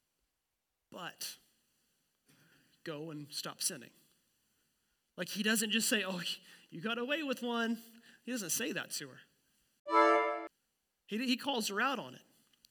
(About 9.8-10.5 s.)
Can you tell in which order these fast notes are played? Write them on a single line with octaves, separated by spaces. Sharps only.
D5 E4 A4 F5